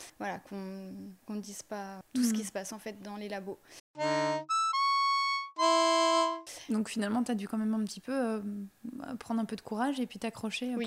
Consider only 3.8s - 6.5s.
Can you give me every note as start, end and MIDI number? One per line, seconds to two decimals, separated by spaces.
3.98 4.38 50
3.98 4.38 63
4.50 4.72 88
4.73 5.45 85
5.59 6.41 64
5.59 6.41 84